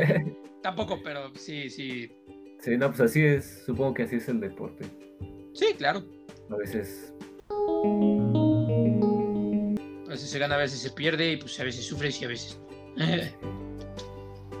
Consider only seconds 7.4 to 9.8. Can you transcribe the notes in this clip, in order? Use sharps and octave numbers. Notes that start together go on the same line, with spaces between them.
G#4
E4
G#3
C#4
A#2
D#4
A#2
A#3
G#3
G#4
G#3
D#4
G#3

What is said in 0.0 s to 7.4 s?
Tampoco, pero sí, sí. Sí, no, pues así es. Supongo que así es el deporte. Sí, claro. A veces.